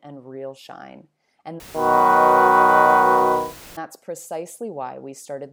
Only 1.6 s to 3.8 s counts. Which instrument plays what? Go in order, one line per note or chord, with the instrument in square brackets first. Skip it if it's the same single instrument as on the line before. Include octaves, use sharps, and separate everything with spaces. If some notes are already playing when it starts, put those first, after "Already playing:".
[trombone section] B2 D#3 F#3 F#4 B4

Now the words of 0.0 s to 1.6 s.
and real shine. And